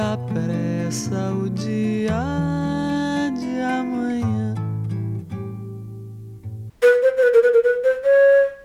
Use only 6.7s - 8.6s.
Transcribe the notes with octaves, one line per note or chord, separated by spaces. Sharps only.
B4
C5
C5
B4
A#4
B4
A#4
B4
C5
C#5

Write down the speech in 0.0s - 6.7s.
apressa o dia de amanhã.